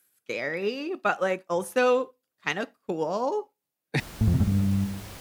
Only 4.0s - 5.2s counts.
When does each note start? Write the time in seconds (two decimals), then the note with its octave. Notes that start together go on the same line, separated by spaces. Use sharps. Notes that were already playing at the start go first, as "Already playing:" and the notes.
4.21 A2
4.27 F2
4.34 C3
4.40 G#2
4.47 G2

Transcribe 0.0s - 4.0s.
scary, but like also kind of cool.